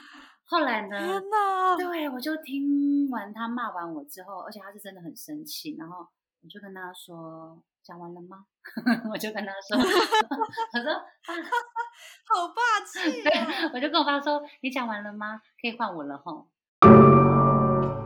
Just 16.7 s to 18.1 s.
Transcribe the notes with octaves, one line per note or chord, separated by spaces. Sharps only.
F#1 A2 F#3 A3 G4 D6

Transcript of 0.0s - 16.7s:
后来呢？天哪！对，我就听完他骂完我之后，而且他是真的很生气，然后我就跟他说：“讲完了吗？”我就跟他说：“我说好霸气、对哦！，我就跟我爸说：“你讲完了吗？可以换我了吼。”